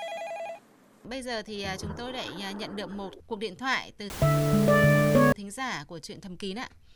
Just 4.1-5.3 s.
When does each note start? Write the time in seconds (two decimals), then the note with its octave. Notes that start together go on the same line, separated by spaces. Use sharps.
4.22 D3 E5
4.53 G#3
4.68 D5
4.83 D3
5.15 B3 C#5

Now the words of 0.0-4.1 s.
Bây giờ thì à, chúng tôi lại à, nhận được một cuộc điện thoại từ